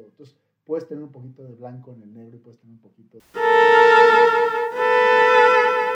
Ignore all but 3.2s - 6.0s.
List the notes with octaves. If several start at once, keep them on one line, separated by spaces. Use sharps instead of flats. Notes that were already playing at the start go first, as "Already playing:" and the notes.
A4 A#4
A4 B4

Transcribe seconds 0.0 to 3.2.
Entonces, puedes tener un poquito de blanco en el negro y puedes tener un poquito